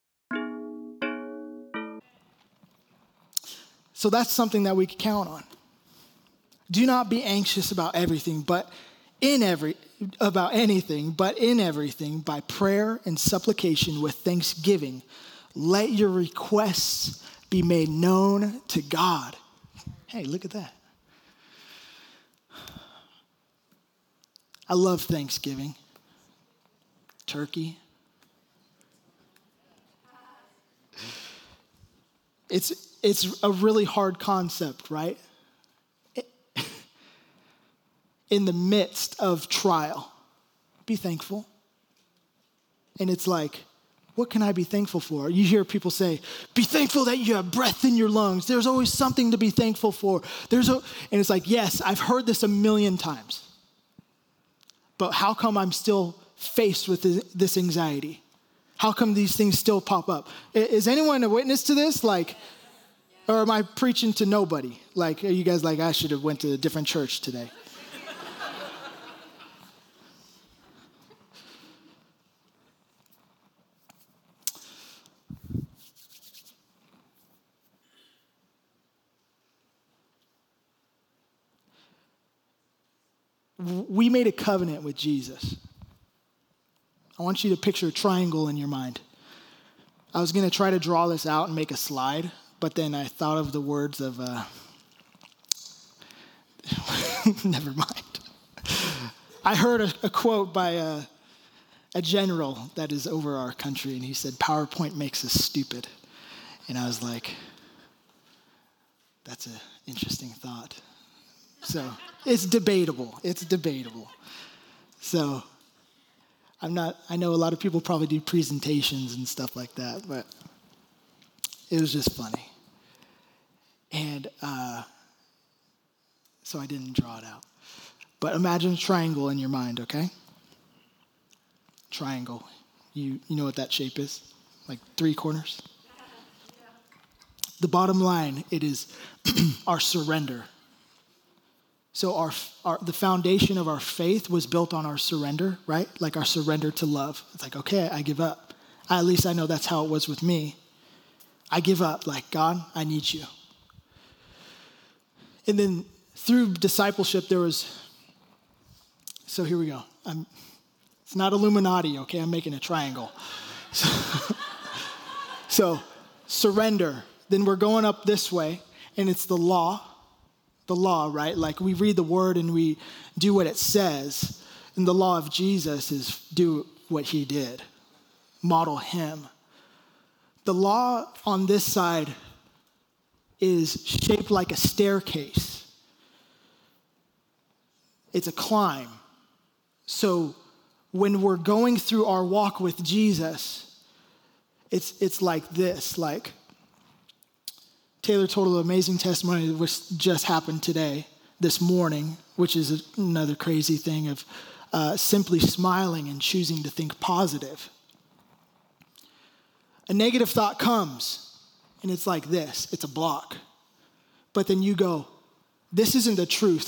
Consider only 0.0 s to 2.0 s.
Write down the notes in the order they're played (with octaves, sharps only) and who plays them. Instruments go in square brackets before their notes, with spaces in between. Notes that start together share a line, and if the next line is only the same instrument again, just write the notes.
[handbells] B3 D#4 G#4
B3 D#4 G#4 C#5
A3 E4 A4